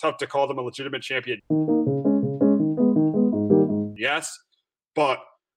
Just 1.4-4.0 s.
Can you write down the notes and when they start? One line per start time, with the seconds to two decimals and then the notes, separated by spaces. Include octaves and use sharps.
1.50 D#3
1.68 A#3 D#4
1.86 C#3
2.04 G#3 C#4
2.23 C#3
2.41 G#3 C#4
2.59 D#3
2.77 G#3 B3
2.96 D#3
3.14 G#3 B3
3.32 G#2
3.50 D#3 G3 A#3
3.69 G#2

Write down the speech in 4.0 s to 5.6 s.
Yes, but